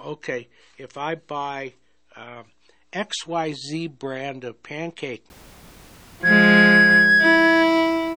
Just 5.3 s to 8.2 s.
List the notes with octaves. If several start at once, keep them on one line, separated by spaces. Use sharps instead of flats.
F3 G#3 G#6
E4